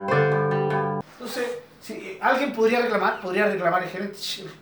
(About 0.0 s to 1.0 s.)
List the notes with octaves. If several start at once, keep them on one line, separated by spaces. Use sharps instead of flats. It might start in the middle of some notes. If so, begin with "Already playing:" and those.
Already playing: G2 G3
D3 C5 D5
G2
G3
G2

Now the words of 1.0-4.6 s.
Entonces, si eh, alguien podría reclamar, podría reclamar el gerente, "Ch,